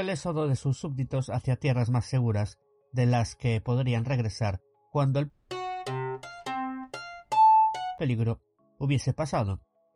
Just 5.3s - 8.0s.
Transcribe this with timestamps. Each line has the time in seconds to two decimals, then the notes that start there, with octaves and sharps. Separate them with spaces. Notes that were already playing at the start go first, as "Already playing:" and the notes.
5.51 F#4
5.87 C3
6.23 F5
6.46 C4
6.94 F5
7.32 A5
7.74 F#5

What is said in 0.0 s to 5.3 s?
el éxodo de sus súbditos hacia tierras más seguras de las que podrían regresar cuando el